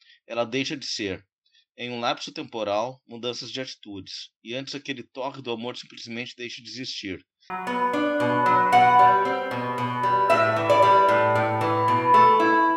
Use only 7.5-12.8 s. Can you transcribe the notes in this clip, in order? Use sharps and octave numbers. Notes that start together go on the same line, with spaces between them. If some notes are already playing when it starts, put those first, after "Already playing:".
Already playing: F#3
B3
D4
B2
F#3
B2 F#5
G3
C4
B2
B2
G3
A2 E5
E3
D5
G3
A2
A2
E3
B2
A3
E4